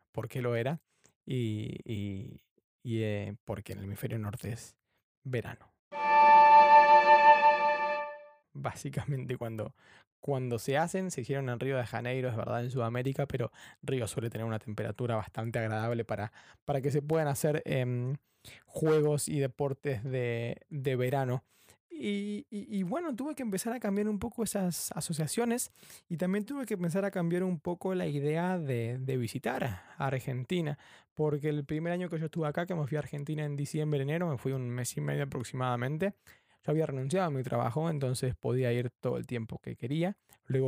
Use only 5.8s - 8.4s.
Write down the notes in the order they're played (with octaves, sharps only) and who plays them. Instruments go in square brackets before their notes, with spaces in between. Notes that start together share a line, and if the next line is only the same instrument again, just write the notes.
[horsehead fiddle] D5 A5